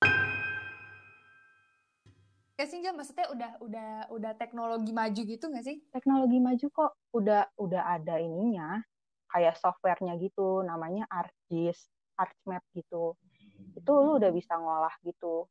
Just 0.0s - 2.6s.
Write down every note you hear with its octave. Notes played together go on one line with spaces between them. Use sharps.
G6 D#7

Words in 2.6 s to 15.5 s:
gak sih, Jam? Maksudnya udah udah udah teknologi maju gitu gak sih? Teknologi maju kok udah udah ada ininya, kayak softwarenya gitu, namanya ArcGIS, ArcMap gitu. Itu lu udah bisa ngolah gitu.